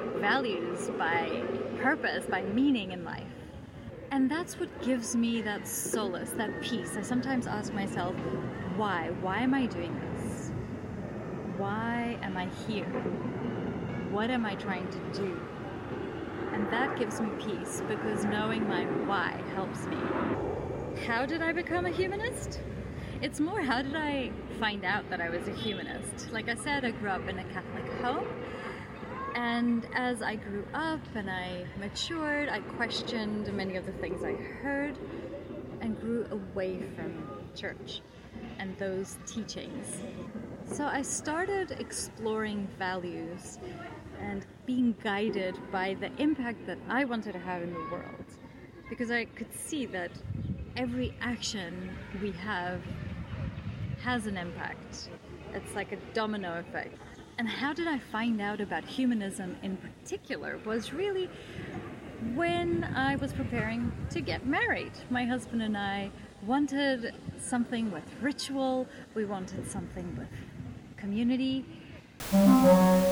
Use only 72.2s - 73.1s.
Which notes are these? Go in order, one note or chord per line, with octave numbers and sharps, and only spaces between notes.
G3
C4
F#3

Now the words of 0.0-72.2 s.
values, by purpose, by meaning in life. And that's what gives me that solace, that peace. I sometimes ask myself, why? Why am I doing this? Why am I here? What am I trying to do? And that gives me peace because knowing my why helps me. How did I become a humanist? It's more how did I find out that I was a humanist? Like I said, I grew up in a Catholic home. And as I grew up and I matured, I questioned many of the things I heard and grew away from church and those teachings. So I started exploring values and being guided by the impact that I wanted to have in the world. Because I could see that every action we have has an impact. It's like a domino effect. And how did I find out about humanism in particular was really when I was preparing to get married. My husband and I wanted something with ritual, we wanted something with community,